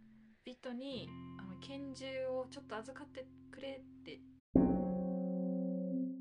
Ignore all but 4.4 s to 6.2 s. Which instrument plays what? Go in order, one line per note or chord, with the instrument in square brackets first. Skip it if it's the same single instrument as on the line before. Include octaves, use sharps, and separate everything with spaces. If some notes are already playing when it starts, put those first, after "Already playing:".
[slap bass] F#3 C4